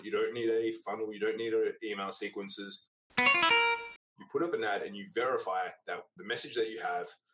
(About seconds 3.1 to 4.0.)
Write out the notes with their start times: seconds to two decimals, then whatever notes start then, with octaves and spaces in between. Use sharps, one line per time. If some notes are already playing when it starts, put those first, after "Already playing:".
3.18 B3
3.26 C#5
3.34 F4
3.42 E4
3.51 A#4